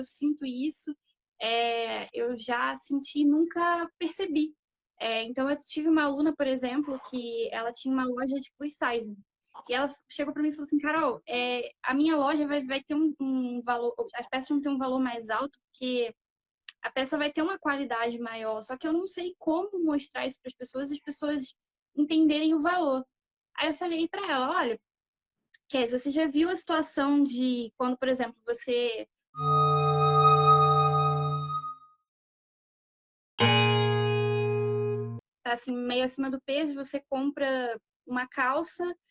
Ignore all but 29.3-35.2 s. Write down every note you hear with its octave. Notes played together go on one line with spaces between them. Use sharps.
F2 D3 C4 D#6
A#2 G#4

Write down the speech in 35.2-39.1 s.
tá assim meio acima do peso, você compra uma calça